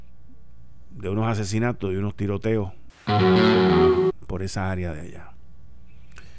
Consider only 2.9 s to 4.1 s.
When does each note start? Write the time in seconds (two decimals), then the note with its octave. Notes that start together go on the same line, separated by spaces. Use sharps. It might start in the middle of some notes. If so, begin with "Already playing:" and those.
3.09 G#2
3.19 F#2 F#4
3.36 A2
3.53 F#2
3.70 E2